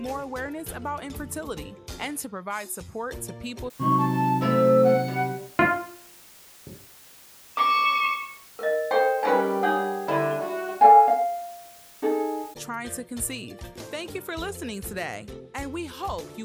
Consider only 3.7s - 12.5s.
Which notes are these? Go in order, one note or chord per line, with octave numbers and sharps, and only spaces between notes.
C3 F#3 D#4 C#6
A5
A3 C4 E4 E6
F#5
G3
F4
C#6 D6 E7
A#4 D#5
A4 C5 G5
D#3 G3 C#4 A#4 B4 G5 G#5
D4 G#4 C#5 F#5
D3 E4
F#4
A4 D5 F5 G#5
F5
D#4 G#4 A4